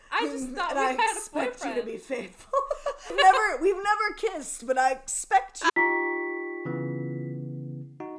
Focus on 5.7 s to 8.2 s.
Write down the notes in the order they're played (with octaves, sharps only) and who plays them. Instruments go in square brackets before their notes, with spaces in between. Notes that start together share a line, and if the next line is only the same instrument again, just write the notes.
[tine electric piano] D#4 G4 C#6 [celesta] F4 B6
[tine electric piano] C#3 E3 B3
D#4 F#4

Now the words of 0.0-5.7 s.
I just thought we I had a expect boyfriend." you to be faithful. never, we've never kissed, but I expect you.